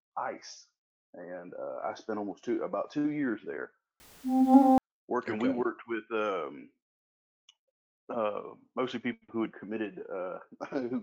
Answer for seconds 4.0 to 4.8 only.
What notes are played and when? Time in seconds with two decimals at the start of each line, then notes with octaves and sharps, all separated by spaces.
4.25 C4
4.44 C4
4.54 C#4
4.61 C4